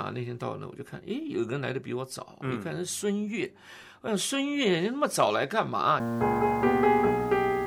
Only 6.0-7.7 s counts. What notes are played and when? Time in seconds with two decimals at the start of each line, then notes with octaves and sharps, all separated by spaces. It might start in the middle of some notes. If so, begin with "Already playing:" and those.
Already playing: A#2
6.21 C#2 G#4
6.41 G#4
6.62 B3 G4
6.83 G#4
7.04 B1 G#4
7.31 G4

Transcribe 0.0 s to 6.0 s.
啊那天到了那我就看，诶，有个人来的比我早，我一看是孙越，我想孙越你那么早来干嘛？